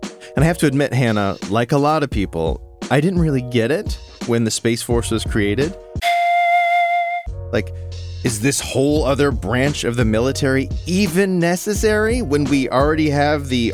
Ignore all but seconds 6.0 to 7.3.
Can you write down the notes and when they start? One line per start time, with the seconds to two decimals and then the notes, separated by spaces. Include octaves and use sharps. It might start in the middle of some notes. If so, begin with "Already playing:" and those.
6.03 F5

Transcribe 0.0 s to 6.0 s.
And I have to admit, Hannah, like a lot of people, I didn't really get it when the Space Force was created.